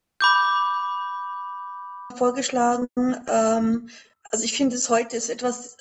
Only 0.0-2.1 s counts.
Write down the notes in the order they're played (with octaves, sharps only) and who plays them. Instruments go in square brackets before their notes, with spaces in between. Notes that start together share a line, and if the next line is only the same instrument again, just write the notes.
[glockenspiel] B5 D6 G6